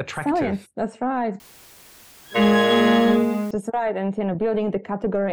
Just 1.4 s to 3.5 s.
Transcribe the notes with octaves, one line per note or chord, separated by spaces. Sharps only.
A#2 G#3 G#6
A#3
G#3